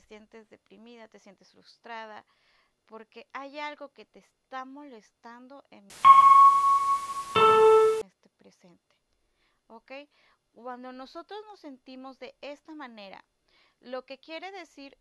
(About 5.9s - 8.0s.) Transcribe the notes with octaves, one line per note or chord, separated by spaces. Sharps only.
C#6
A4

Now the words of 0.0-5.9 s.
sientes deprimida, te sientes frustrada, porque hay algo que te está molestando en